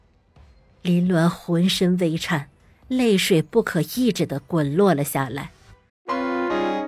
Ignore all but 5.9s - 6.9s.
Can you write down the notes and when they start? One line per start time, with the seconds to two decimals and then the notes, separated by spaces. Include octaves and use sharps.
6.09 C4 F4 B4 C#5 C6
6.50 G3 C#4 D#4 G#4